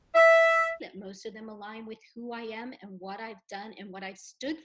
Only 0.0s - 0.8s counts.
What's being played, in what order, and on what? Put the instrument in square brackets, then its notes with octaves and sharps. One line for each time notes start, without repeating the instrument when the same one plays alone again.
[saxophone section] E5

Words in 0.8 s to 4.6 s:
that most of them align with who I am and what I've done and what I've stood